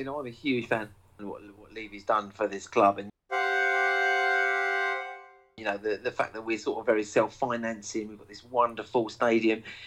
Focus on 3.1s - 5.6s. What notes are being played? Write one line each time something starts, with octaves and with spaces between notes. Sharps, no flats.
G4 C5 F5 F#5